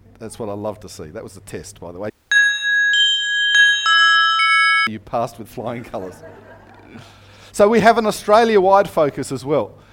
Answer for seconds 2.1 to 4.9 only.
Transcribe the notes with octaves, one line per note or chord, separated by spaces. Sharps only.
G#6
G7
G#6
E6
C#7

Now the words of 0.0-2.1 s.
That's what I love to see. That was a test, by the way.